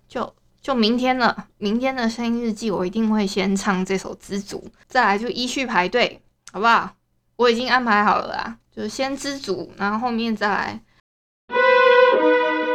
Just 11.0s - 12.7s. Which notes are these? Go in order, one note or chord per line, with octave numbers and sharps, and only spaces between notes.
B4 C5
D#4 B4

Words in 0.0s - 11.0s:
就就明天了，明天的声音日记我一定会先唱这首《知足》，再来就依序排队，好不好？我已经安排好了啦，就先《知足》，然后后面再来